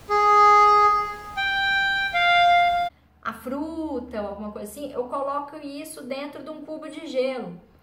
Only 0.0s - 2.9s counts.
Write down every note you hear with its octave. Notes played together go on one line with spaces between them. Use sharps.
G#4
G5
F5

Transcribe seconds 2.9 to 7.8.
a fruta ou alguma coisa assim, eu coloco isso dentro de um cubo de gelo.